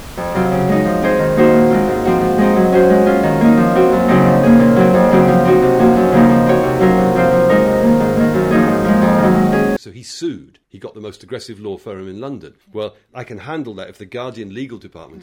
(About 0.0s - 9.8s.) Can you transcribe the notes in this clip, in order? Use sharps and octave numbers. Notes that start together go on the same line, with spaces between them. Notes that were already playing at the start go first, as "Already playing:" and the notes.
F2
C3 F#3 C4 F4
C#3
G#3 D#4
F3
C4 D#4 G#4 C5
D#3
A#3 D#4 F#4 C5
A#2
G#3 C4 F4
G#2
F3 C4 F#4
F3
G#3 C4 D#4
F#3
C#4 F#4 C5
G#3
C#4 F4
D#3
A#3 D#4
F3
C4 F#4
F#2
C#3 F#3 C4 D#4
F3
A#3 C#4 G#4
A#2
F#3 C4 F#4
F2
C#3 F#3 C4 F#4
F3
C4 D#4 F#4
C3
F3 A#3 C#4 F#4
F#2
C#3 F3 A#3 D#4
F3
C4 F#4 C#5
C3
F#3 C#4 F4 A#4
C3
F3 C4 F4 C5
F3
G#3 D#4 A#4
C3
D#3 A#3
G#2
D#3 A#3
F#2
F3 A#3 D#4 G#4
G#2
F3 G#3
F2
D#3
F#3
G#3
C#4 G#4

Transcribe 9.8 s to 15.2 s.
So he sued. He got the most aggressive law firm in London. Well, I can handle that if the Guardian legal department mm.